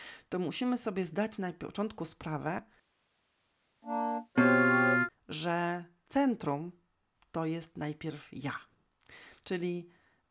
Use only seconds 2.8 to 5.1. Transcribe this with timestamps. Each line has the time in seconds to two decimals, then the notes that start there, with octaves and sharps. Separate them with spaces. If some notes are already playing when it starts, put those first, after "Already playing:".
3.85 A#3 D4
4.38 B2 C4 F4 G4 C#5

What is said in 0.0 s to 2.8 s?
to musimy sobie zdać na początku sprawę,